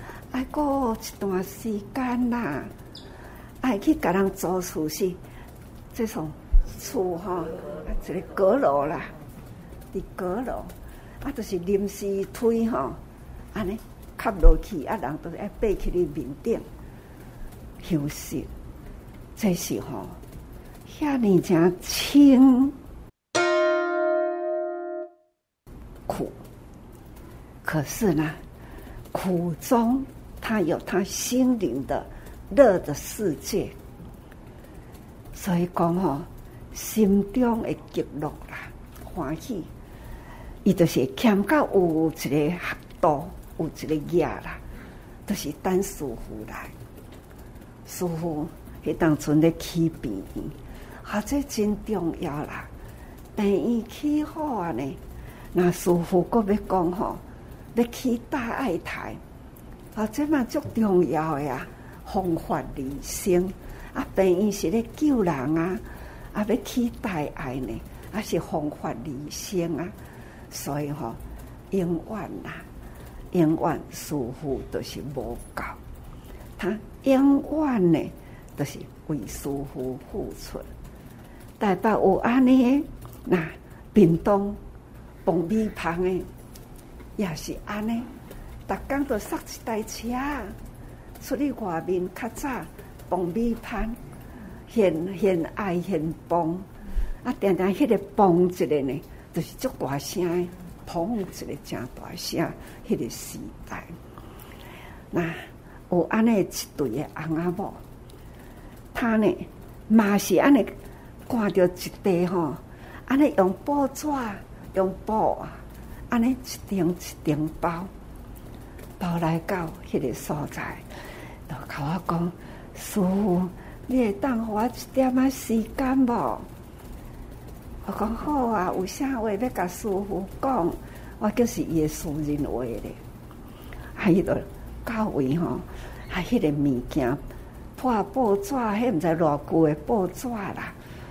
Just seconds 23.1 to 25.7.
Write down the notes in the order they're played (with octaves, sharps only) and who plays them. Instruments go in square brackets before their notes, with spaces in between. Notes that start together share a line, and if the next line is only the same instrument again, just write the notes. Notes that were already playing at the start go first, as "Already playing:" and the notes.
[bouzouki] D#4 F4